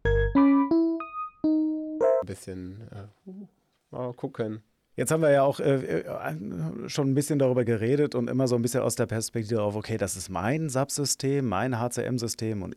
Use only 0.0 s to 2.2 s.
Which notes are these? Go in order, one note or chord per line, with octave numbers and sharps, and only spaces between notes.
G1 A#4 G#6
C#4 B5 D6
E4
D#6
D#4
A#4 C5 E5